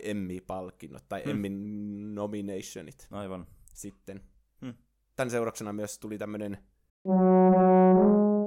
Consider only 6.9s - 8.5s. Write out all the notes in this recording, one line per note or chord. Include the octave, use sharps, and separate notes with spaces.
F#3
F#3
G#3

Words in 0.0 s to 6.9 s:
Emmy-palkinnot tai Emmy-nominationit Aivan. sitten. Hm. Tämän seurauksena myös tuli tämmöinen,